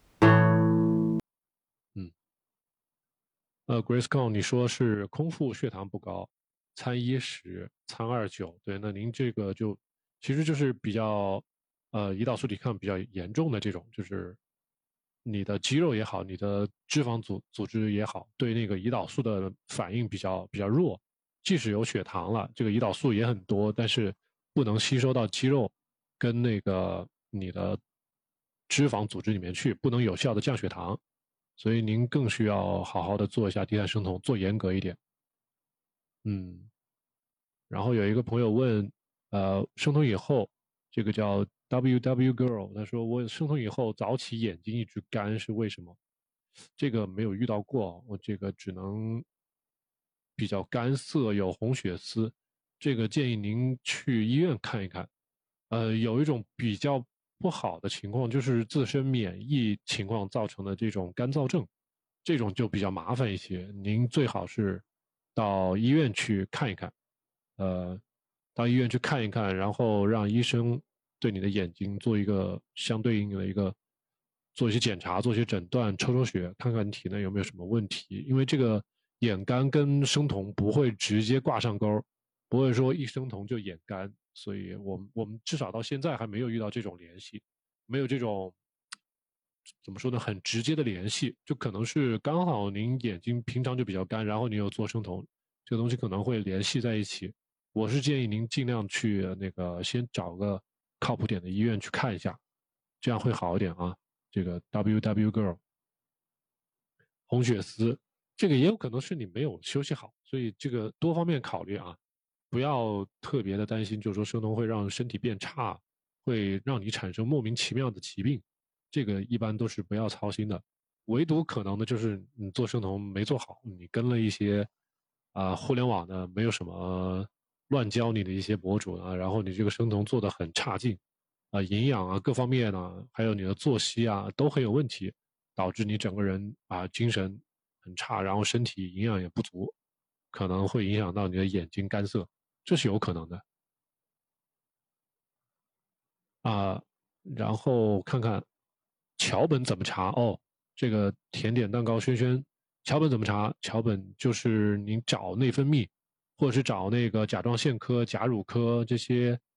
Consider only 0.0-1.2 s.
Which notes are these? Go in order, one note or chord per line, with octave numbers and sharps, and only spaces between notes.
A2 E3 C#5